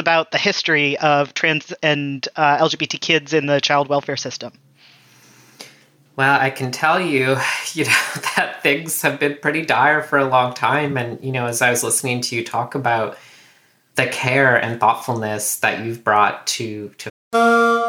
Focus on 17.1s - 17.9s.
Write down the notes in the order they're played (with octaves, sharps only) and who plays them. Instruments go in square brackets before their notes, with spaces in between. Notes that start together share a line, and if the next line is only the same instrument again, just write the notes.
[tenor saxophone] A#3